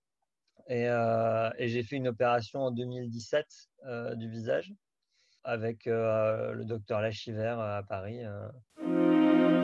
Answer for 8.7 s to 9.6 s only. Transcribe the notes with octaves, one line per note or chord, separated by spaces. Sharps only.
F3 C4 D#4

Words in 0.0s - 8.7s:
Et, et j'ai fait une opération en 2017 du visage avec le docteur Lachiver à Paris